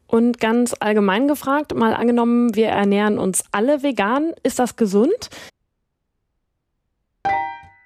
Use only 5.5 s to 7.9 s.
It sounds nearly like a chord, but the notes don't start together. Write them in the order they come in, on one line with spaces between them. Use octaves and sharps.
G5 B6 A#5